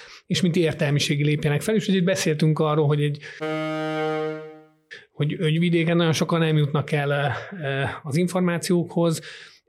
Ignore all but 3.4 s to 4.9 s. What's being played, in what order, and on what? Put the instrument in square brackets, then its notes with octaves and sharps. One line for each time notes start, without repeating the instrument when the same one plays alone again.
[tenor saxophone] D#3